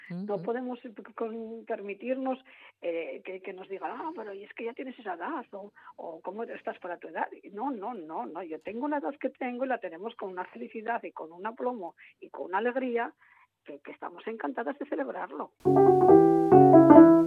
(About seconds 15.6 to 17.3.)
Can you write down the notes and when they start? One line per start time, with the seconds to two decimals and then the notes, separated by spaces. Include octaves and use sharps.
15.65 C#3 F#4
15.76 G4
15.86 F#4
16.01 F#4
16.08 E3 G4
16.52 C#3 F#4
16.73 E4
16.90 D4
16.95 E3 E4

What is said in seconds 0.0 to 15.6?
No podemos permitirnos eh, que, nos digan, ah, pero es que ya tienes esa edad, o, o cómo estás para tu edad. No, no, no, no, yo tengo la edad que tengo y la tenemos con una felicidad y con un aplomo y con una alegría que, estamos encantadas de celebrarlo.